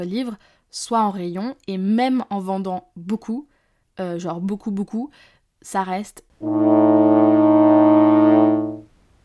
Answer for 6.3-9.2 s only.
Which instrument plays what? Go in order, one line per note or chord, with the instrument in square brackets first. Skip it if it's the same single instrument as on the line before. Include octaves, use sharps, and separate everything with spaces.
[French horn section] A2 D#4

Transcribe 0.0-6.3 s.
livre soit en rayon et même en vendant beaucoup, euh, genre beaucoup beaucoup, ça reste